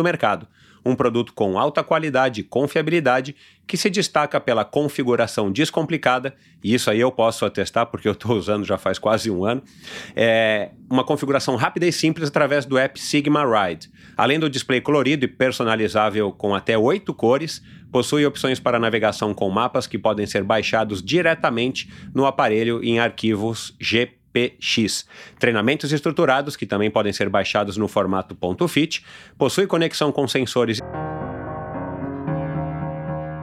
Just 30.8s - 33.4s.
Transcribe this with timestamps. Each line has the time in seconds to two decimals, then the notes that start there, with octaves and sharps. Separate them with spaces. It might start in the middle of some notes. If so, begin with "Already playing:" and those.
Already playing: E1
30.94 D#3
31.21 G#1
31.47 D#3
31.74 F#2
32.01 C#3
32.27 D#2
32.54 D#2
32.81 D#2
33.08 D#2